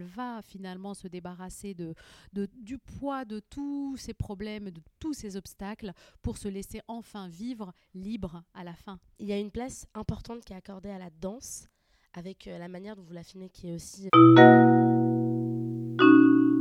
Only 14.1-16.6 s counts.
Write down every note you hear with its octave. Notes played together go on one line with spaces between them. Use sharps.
B2 E4
A#3 F#4 B4 D#5 F#5 A#6
C#4 D#4 F#4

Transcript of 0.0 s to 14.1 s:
va finalement se débarrasser de, du poids de tous ses problèmes, de tous ses obstacles, pour se laisser enfin vivre libre à la fin. Il y a une place importante qui est accordée à la danse, avec euh, la manière dont vous la filmez qui est aussi